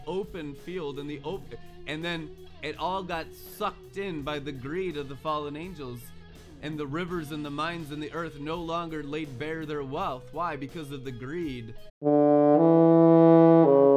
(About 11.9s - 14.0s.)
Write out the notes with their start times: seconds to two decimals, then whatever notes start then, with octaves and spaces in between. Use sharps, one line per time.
12.04 D3
12.57 E3
13.65 C#3